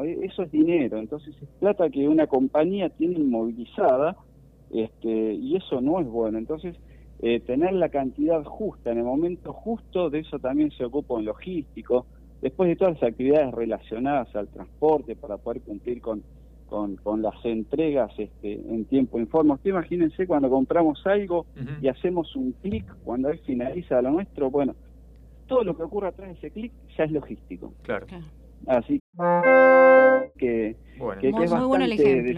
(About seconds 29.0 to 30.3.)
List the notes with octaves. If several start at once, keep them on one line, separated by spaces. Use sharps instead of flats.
F3
F2 C4 C5
F3
D2